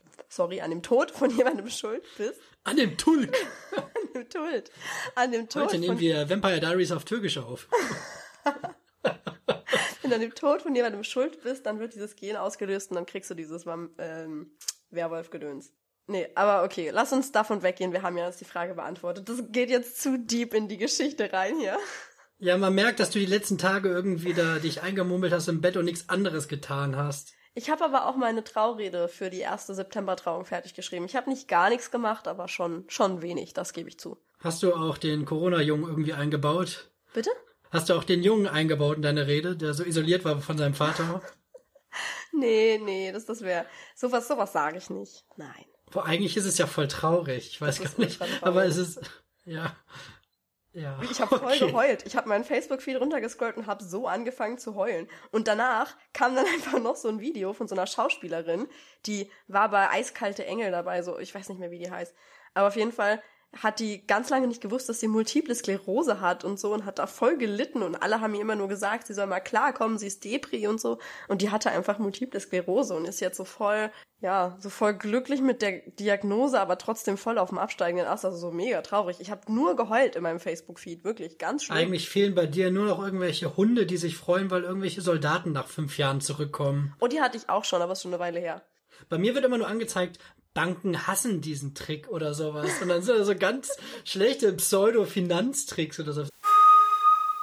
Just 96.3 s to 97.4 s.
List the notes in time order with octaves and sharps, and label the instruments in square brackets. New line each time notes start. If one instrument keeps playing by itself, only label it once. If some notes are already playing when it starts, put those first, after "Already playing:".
[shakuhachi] D#6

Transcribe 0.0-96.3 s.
sorry, an dem Tod von jemandem schuld bist, An dem Tulk. an dem Tod, an dem Tod Heute nehmen wir Vampire Diaries auf Türkisch auf. wenn du an dem Tod von jemandem schuld bist, dann wird dieses Gen ausgelöst und dann kriegst du dieses ähm, Werwolf-Gedöns. Nee, aber okay, lass uns davon weggehen. Wir haben ja jetzt die Frage beantwortet. Das geht jetzt zu deep in die Geschichte rein hier. Ja, man merkt, dass du die letzten Tage irgendwie da dich eingemummelt hast im Bett und nichts anderes getan hast. Ich habe aber auch meine Traurede für die erste September-Trauung fertig geschrieben. Ich habe nicht gar nichts gemacht, aber schon schon wenig, das gebe ich zu. Hast du auch den Corona-Jungen irgendwie eingebaut? Bitte? Hast du auch den Jungen eingebaut in deine Rede, der so isoliert war von seinem Vater? Nee, nee, das, das wäre. Sowas, sowas sage ich nicht. Nein. Boah, eigentlich ist es ja voll traurig. Ich weiß Das gar nicht. Aber es ist. Ja. Ja. Ich habe voll okay. geheult. Ich habe meinen Facebook-Feed runtergescrollt und habe so angefangen zu heulen. Und danach kam dann einfach noch so ein Video von so einer Schauspielerin, die war bei Eiskalte Engel dabei, so ich weiß nicht mehr, wie die heißt. Aber auf jeden Fall hat die ganz lange nicht gewusst, dass sie multiple Sklerose hat und so und hat da voll gelitten und alle haben ihr immer nur gesagt, sie soll mal klarkommen, sie ist Depri und so und die hatte einfach multiple Sklerose und ist jetzt so voll, ja, so voll glücklich mit der Diagnose, aber trotzdem voll auf dem absteigenden Ast, also so mega traurig. Ich habe nur geheult in meinem Facebook-Feed, wirklich, ganz schlimm. Eigentlich fehlen bei dir nur noch irgendwelche Hunde, die sich freuen, weil irgendwelche Soldaten nach fünf Jahren zurückkommen. Und die hatte ich auch schon, aber ist schon eine Weile her. Bei mir wird immer nur angezeigt, Banken hassen diesen Trick oder sowas. Und dann sind da so ganz schlechte Pseudo-Finanztricks oder sowas.